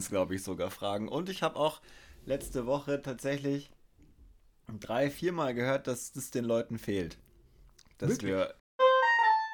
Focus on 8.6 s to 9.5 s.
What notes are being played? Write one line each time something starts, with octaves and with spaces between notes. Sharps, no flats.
C5
A#5
A#5
A5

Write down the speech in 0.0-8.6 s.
es, glaube ich, sogar fragen. Und ich habe auch letzte Woche tatsächlich drei, viermal gehört, dass das den Leuten fehlt. Dass Wirklich? wir,